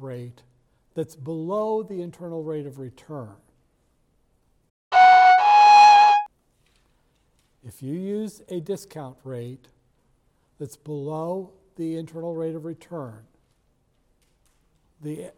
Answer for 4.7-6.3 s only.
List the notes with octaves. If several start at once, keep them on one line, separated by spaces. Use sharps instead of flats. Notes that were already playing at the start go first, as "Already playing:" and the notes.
F#5
G#5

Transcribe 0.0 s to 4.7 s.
rate that's below the internal rate of return,